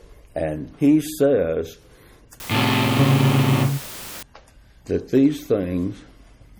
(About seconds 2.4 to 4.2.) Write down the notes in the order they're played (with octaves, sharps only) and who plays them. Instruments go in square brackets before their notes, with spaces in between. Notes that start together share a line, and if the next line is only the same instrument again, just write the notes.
[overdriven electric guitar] A2 C3
[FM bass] C#3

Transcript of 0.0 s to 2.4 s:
And He says